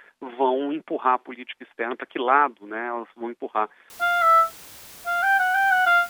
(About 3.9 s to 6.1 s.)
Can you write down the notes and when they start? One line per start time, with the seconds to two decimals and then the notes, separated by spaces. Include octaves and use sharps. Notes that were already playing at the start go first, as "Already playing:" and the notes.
4.01 F5
4.22 E5
5.07 F5
5.23 G5
5.39 F#5
5.54 G5
5.71 F#5
5.86 F5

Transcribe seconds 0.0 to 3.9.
vão empurrar a política externa, para que lado né, elas vão empurrar